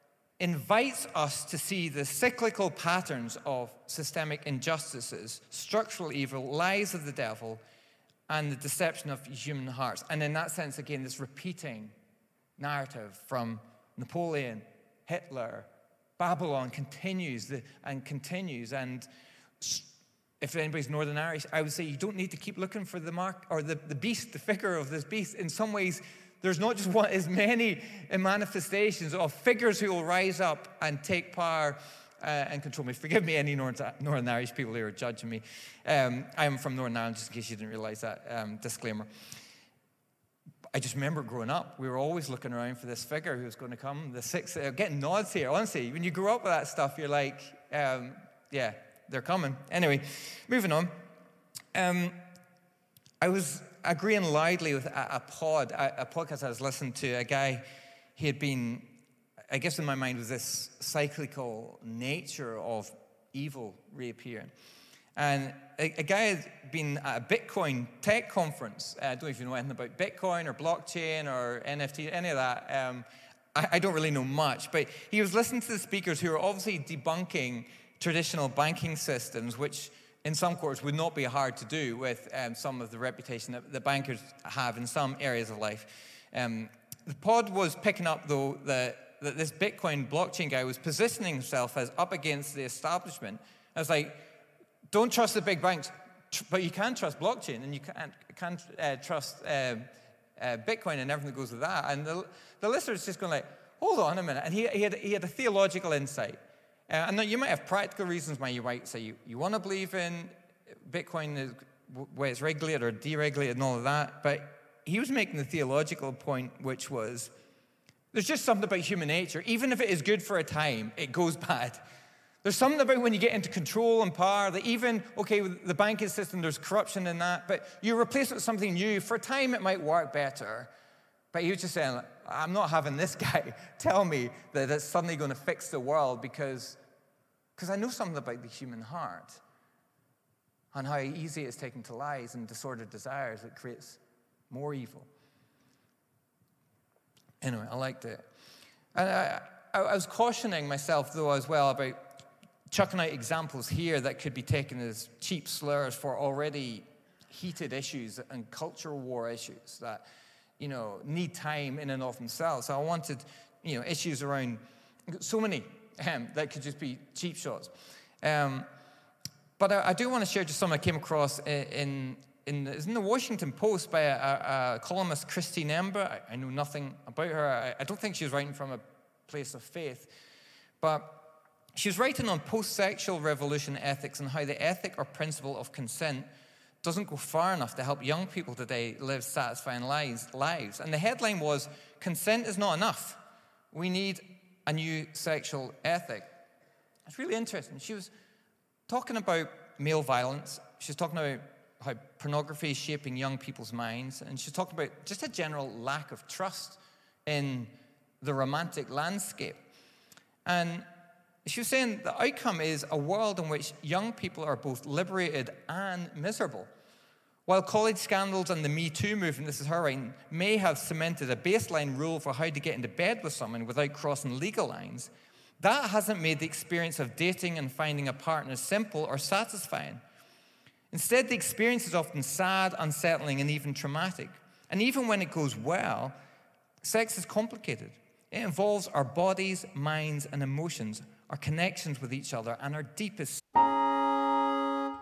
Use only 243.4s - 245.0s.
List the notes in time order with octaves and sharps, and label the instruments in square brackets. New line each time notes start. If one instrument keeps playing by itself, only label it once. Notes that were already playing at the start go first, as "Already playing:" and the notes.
[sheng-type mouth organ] C#4 G#4 [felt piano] A#5